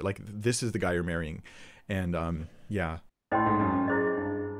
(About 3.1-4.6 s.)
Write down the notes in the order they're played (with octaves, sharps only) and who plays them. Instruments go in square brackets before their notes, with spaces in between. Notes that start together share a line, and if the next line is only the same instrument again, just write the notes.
[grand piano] A2 [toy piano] C5 D#5 G5 C6
[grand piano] G#2
F#2
F#2
[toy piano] E4 G#4 C5 D#5
[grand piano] G2